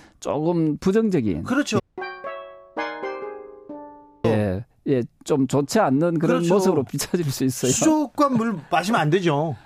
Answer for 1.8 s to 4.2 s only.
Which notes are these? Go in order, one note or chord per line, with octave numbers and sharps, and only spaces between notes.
F#4 G5
C#5 E5
D#4 A#4 D5 F#5 G#5 C6
G4 C5 C6
G#4
D4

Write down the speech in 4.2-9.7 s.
예. 예, 좀 좋지 않는 그런 그렇죠. 모습으로 비춰질 수 있어요. 수족관 물 마시면 안 되죠.